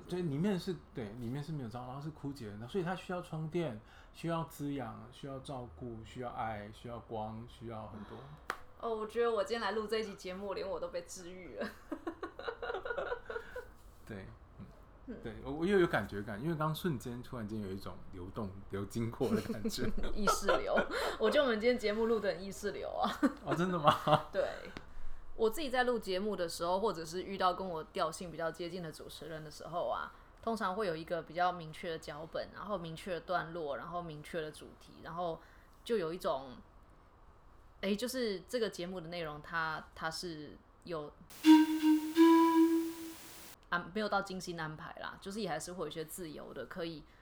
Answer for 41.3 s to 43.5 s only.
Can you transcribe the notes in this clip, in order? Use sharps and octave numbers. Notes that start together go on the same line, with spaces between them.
D#4
D#4
E4